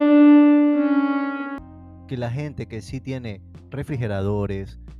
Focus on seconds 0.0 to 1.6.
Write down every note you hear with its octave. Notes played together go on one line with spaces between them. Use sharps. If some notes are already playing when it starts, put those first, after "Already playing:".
Already playing: D4
C#4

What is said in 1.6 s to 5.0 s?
que la gente que sí tiene refrigeradores,